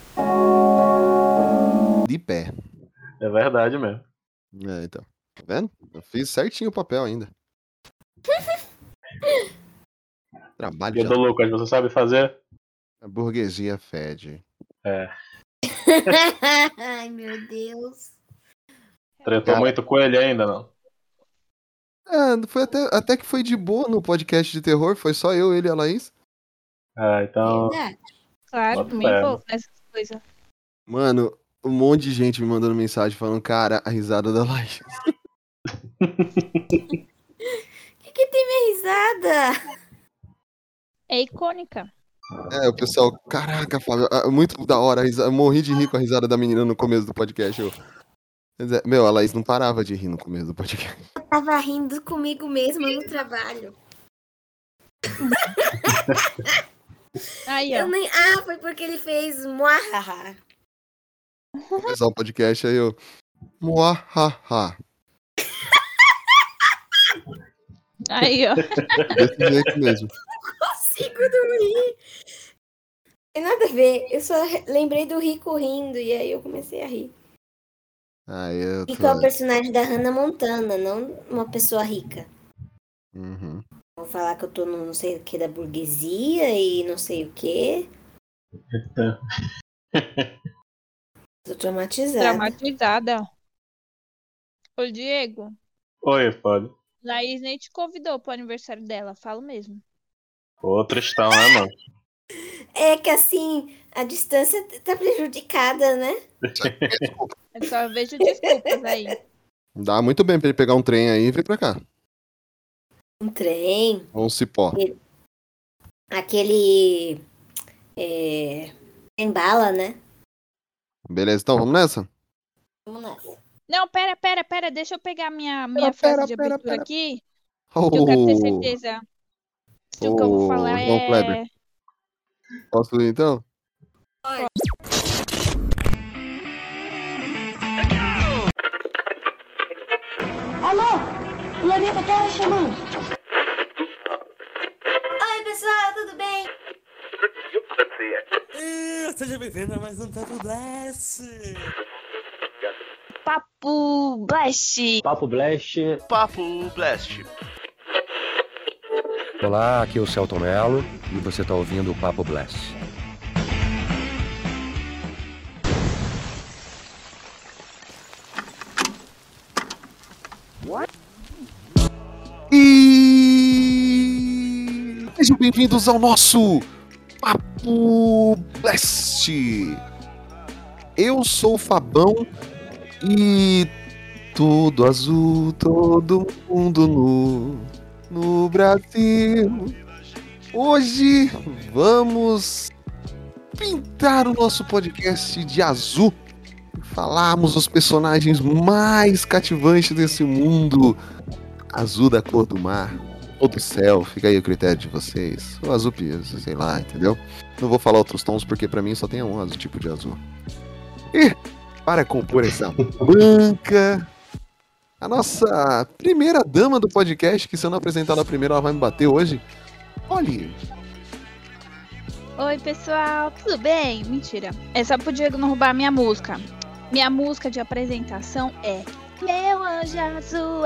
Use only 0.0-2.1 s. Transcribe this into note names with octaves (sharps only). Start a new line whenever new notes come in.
C#3 G#3 C#4 F#4
C#3 G#3 C#4 F#4
A2 G#3 D4